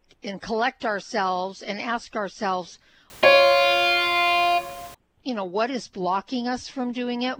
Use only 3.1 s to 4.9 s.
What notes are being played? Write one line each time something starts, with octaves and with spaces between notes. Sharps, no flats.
F4 C#5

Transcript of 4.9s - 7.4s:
you know, what is blocking us from doing it?